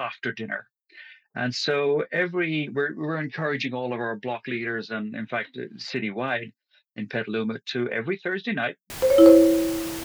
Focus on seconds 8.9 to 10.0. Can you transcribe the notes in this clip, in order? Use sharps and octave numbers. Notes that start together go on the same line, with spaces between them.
C5
C#5
E4
C5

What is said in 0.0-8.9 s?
after dinner. And so every we're, we're encouraging all of our block leaders and in fact uh, citywide in Petaluma to every Thursday night